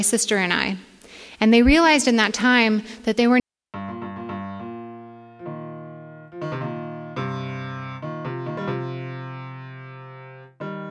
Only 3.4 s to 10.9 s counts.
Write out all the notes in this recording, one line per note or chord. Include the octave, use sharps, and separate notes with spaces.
G2
A#2
G2
A#2
G2
A#2
F3
A#2 D#3
F3
D#3
C3
A#2 D#3
G2 C3
A#2 D#3
C3 F3
A#2 D#3
G3
C3 F3
D#3 G3